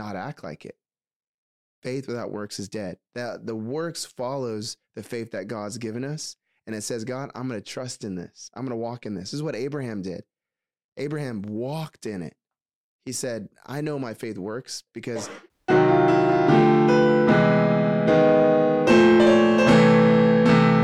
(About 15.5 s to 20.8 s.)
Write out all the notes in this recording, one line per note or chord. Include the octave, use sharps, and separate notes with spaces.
C3 D#3 F#3 F#4
F4
E4
F4
D3 F3 A3 G4
B4
C3 E3 G#3 B3 B4
D#3 G#3 B3
A#2 F3 A3 C5
D5
C#5
C5
C3 E3 A3 C#5
C3 E3 A3